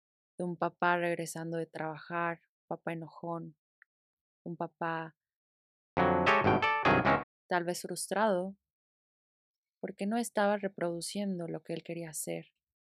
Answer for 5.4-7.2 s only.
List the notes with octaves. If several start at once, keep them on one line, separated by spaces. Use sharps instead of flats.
F2 D3 F#3
G#3 G4 A4 C#5 D#5 E5
G#1 G2 B2 G5
A4 D5
C2 G2 D#3 F#3 G#4
C#2 E3 G#3 C4 C#4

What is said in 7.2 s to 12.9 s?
tal vez frustrado, porque no estaba reproduciendo lo que él quería hacer,